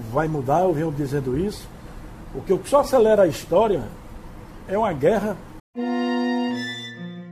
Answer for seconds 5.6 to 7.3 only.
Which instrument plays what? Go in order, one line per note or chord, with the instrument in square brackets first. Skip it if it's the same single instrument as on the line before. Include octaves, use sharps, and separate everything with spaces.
[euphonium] B3 [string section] F4 A#5
[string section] A#2 A6 B6
F3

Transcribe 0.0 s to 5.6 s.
vai mudar, eu venho dizendo isso. O que só acelera a história é uma guerra,